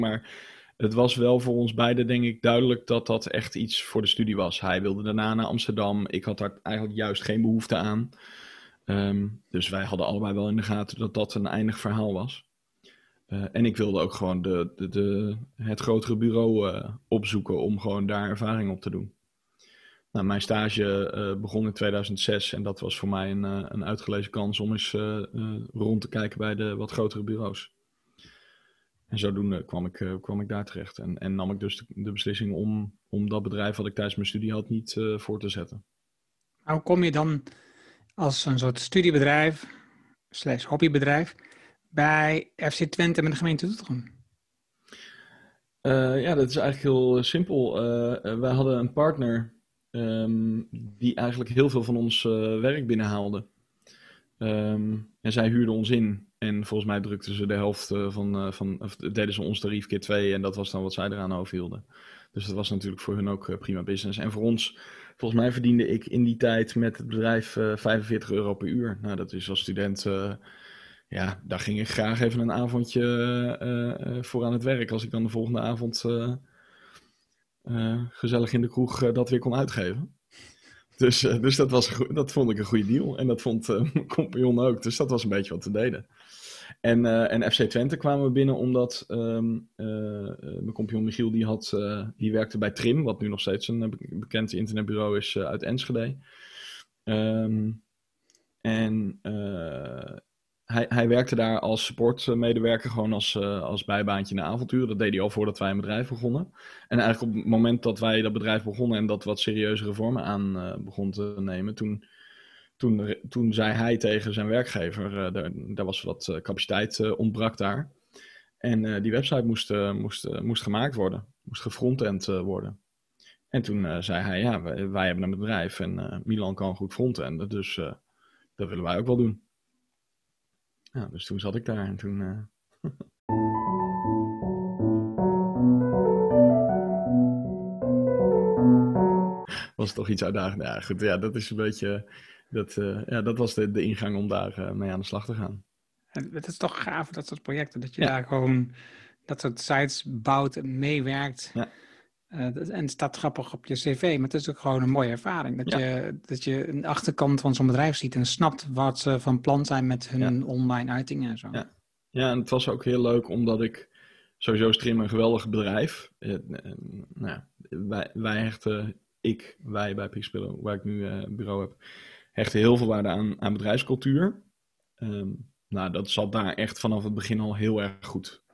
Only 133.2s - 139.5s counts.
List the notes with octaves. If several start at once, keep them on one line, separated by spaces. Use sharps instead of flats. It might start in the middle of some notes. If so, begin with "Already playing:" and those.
A2 A5
B5
F#3 B5
A5
A2
F#3
A2
F#3
B2
B4
F#3
A4
B2 D5
E5
F#3 F#5
E5
B2
F#3
B2 C5
B4
F#3
A4
B2
F#3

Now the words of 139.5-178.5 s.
was het toch iets uitdagend. Ja, goed, ja, dat is een beetje, dat, uh, ja, dat was de, de ingang om daar uh, mee aan de slag te gaan. Het is toch gaaf, dat soort projecten, dat je ja. daar gewoon dat soort sites bouwt en meewerkt. Ja. en staat grappig op je cv, maar het is ook gewoon een mooie ervaring. Dat, ja. je, dat je een achterkant van zo'n bedrijf ziet en snapt wat ze van plan zijn met hun online uitingen en zo. Ja. ja, en het was ook heel leuk omdat ik sowieso Stream een geweldig bedrijf. Uh, nou, wij, wij hechten, ik, wij bij Pixpillow, waar ik nu een bureau heb, hechten heel veel waarde aan, aan bedrijfscultuur. Um, nou, dat zat daar echt vanaf het begin al heel erg goed.